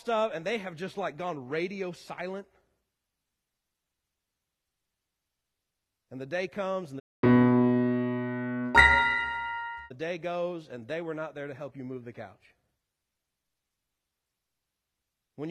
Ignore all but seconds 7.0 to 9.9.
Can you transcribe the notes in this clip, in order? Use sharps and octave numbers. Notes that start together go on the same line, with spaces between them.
B2
A#5 F6 A#6 B6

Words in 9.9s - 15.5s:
the day goes and they were not there to help you move the couch. When